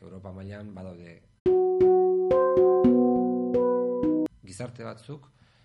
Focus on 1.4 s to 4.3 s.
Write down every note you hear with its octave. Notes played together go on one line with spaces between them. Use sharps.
F#4
F#4
C5
F#4
B3
F#3
B4
D#4